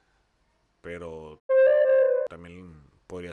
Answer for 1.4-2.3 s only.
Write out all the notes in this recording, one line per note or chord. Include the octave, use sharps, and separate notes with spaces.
C5
D5
C5
B4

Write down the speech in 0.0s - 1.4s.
pero